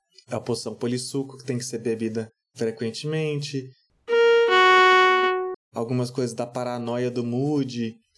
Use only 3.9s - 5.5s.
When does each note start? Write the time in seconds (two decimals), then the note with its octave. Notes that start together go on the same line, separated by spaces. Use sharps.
4.09 A#4
4.50 F#4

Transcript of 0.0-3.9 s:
a poção polissuco, que tem que ser bebida frequentemente,